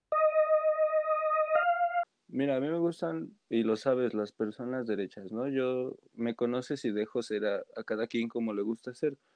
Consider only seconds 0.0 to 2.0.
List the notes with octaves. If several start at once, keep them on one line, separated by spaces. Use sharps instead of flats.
D#5
F5